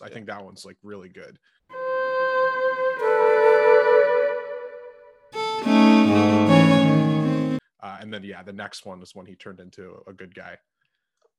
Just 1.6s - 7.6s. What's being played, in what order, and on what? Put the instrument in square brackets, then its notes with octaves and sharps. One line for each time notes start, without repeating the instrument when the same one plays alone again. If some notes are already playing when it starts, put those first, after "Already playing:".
[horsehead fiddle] C5
[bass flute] A4 [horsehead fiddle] B4 D5
[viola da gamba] A4
A3 C#4 D#4
G#2 A3
E3 C#4 C#5
D#3
C4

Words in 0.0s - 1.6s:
I yeah. think that one's like really good.